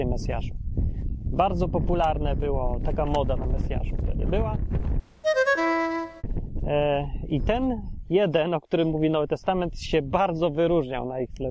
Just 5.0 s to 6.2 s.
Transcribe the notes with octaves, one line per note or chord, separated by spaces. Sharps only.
D#5
C5
C#5
E4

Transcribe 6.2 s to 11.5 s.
E, I ten jeden, o którym mówi Nowy Testament, się bardzo wyróżniał na ich tle,